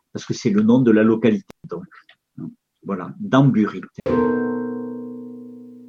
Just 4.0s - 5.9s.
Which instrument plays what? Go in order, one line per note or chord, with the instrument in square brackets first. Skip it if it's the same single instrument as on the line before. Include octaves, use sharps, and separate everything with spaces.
[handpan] B3 D#4 F#4 A4 A#4 C5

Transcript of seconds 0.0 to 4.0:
parce que c'est le nom de la localité. Donc, voilà, d'amburite.